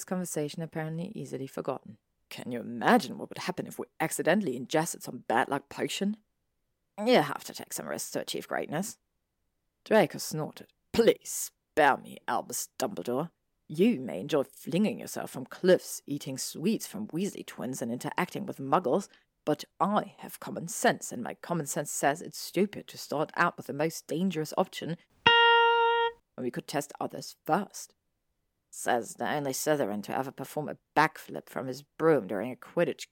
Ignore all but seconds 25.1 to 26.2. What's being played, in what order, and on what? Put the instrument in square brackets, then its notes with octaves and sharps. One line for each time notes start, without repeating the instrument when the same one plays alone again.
[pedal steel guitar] A#4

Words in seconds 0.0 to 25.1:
conversation apparently easily forgotten. Can you imagine what would happen if we accidentally ingested some bad luck potion? You have to take some risks to achieve greatness. Draco snorted. Please spare me, Albus Dumbledore. You may enjoy flinging yourself from cliffs, eating sweets from Weasley twins, and interacting with muggles, but I have common sense, and my common sense says it's stupid to start out with the most dangerous option